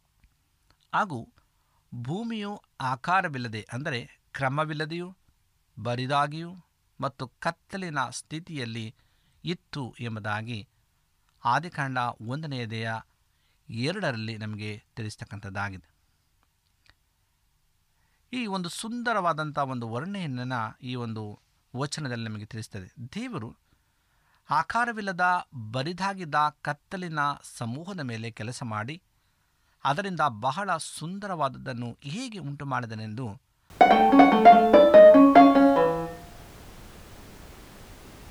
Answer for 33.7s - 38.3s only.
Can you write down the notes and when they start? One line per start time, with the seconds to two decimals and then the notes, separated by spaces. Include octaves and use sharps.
33.81 F#5
33.91 A3 G5
34.12 C#4
34.19 F#5
34.32 A3
34.45 F5
34.52 A3
34.73 E4 D5
34.94 A3 D#5
35.14 C#4
35.35 C#4 F5
35.55 C#4
35.76 E3